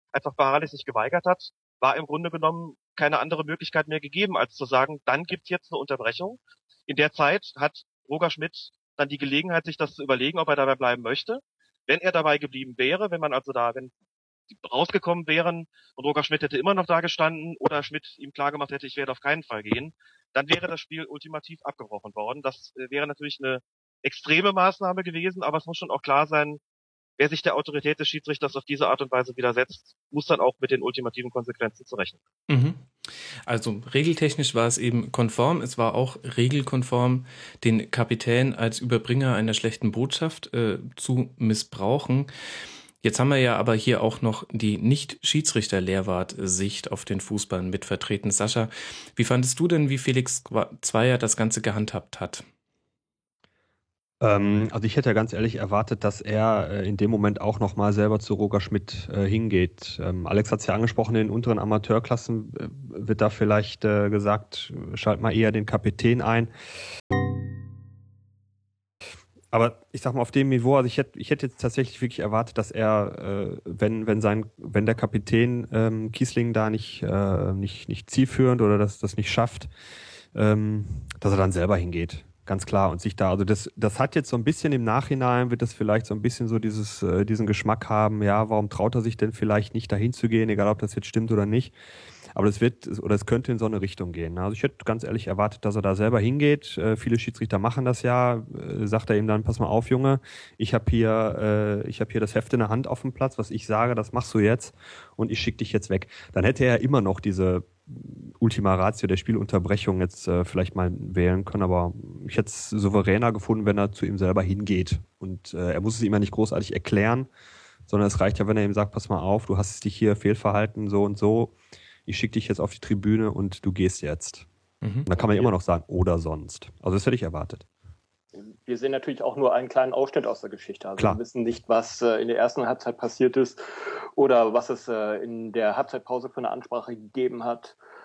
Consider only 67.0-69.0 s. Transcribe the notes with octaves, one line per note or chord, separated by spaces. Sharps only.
G2 C3 B3 C6 A#6